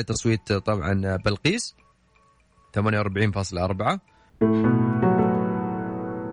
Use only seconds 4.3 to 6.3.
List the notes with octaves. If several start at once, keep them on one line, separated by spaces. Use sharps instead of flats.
A2 A3
B2 B3
F#3 F#4
A3 A4